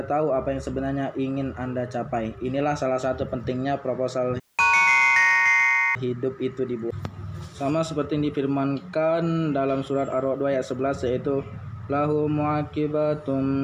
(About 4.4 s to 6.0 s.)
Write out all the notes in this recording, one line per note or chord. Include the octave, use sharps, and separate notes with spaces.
A#5 C#6 F#6 D#7
C#7
C7
C7
A#6
A#6
C7
C#7